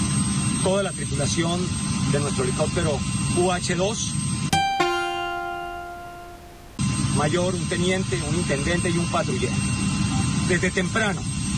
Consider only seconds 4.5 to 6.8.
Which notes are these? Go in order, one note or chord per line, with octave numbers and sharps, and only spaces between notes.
G5
F4